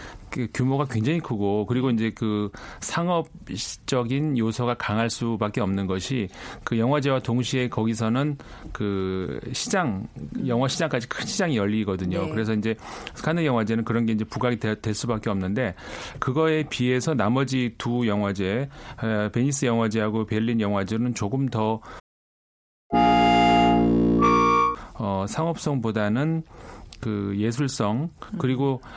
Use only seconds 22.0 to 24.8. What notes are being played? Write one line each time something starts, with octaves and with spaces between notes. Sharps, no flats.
A#1 G#4 F5
A#4 C#6 D6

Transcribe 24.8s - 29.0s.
어, 상업성보다는 그 예술성 그리고